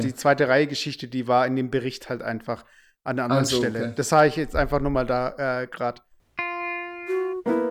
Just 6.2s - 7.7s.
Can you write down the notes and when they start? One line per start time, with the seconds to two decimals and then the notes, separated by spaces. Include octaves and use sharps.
6.39 F4
7.08 F#4
7.46 A#3 B3 E4 B4